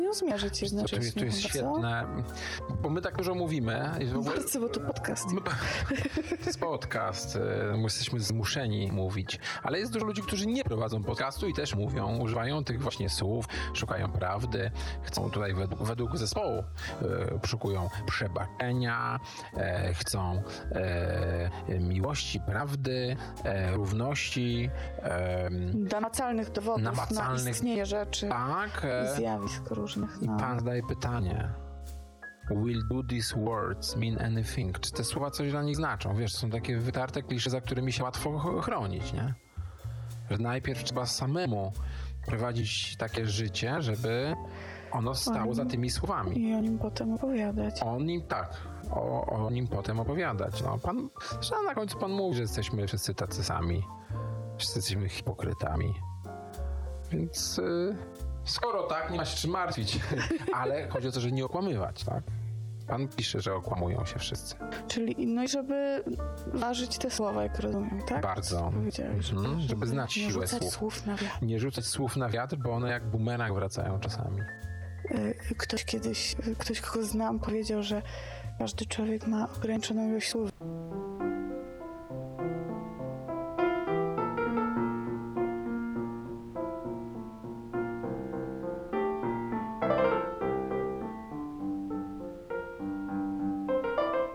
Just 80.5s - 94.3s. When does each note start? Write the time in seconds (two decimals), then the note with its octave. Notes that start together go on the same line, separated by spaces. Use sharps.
80.61 E3
80.91 G3
81.20 G2 F4
81.50 C4
81.80 E4
82.10 C3
82.39 E3 F4
82.69 A3
82.99 C3
83.28 E4
83.58 E4 F4
83.87 E3 G4
84.17 A#2 A4
84.37 A#4
84.47 A#3
84.57 A4
84.76 A#2
85.07 A#2
85.36 A#2 F4
85.66 A#3
85.96 A#2
86.25 A#2
86.55 F3 E4
86.85 A#2
87.15 A3
87.44 A#2
87.73 A#2 F4
88.03 C2
88.33 C2
88.63 F3
88.93 A3 G4
89.23 A#2
89.52 A3
89.82 C2 E5
89.90 D5
89.98 C5
90.04 A#4
90.11 F3 A4
90.41 C2 G4
90.71 C2 G4
91.01 A3
91.31 D3
91.60 G2
91.90 G2 A4
92.20 F3
92.50 F3 A#4
92.79 G2
93.08 G2
93.39 G2
93.68 C4 C5
93.84 A#4
93.98 E4 D5
94.13 C5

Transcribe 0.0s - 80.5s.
nią zmierzyć To, to, jednocześnie. jest, to jest co? świetne, bo my tak dużo mówimy. Bardzo, bo to podcast. My- To jest podcast, e, my jesteśmy zmuszeni mówić, ale jest dużo ludzi, którzy nie prowadzą podcastu i też mówią, używają tych właśnie słów, szukają prawdy, chcą tutaj według, według zespołu, e, poszukują przebaczenia, e, chcą e, miłości, prawdy, e, równości, e, Namacalnych dowodów na Namacalnych- istnienie rzeczy tak, i e, zjawisk różnych. i No. pan zadaje pytanie. Will do these words mean anything? Czy te słowa coś dla nich znaczą? Wiesz, są takie wytarte klisze, za którymi się łatwo ch- chronić, nie? Że najpierw trzeba samemu prowadzić takie życie, żeby ono stało za tymi słowami. I o nim potem opowiadać. O nim tak, o, o nim potem opowiadać. No, pan, zresztą na końcu pan mówi, że jesteśmy wszyscy tacy sami. Wszyscy jesteśmy hipokrytami. Więc y, skoro tak, nie ma się czym martwić. Ale chodzi o to, że nie okłamywać, tak? Pan pisze, że okłamują się wszyscy. Czyli, no i żeby ważyć te słowa, jak rozumiem, tak? Bardzo. Mhm, żeby znać nie siłę rzucać słów. słów na wiatr. Nie rzucać słów na wiatr, bo one jak bumerang wracają czasami. Ktoś kiedyś, ktoś kogo znam, powiedział, że każdy człowiek ma ograniczoną ilość słów